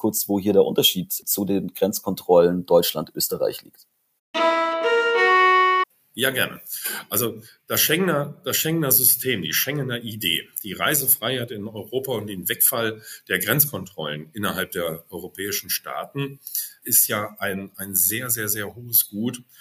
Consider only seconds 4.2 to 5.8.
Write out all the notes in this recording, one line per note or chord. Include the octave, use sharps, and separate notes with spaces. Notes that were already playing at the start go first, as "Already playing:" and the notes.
E4
A#4
F#4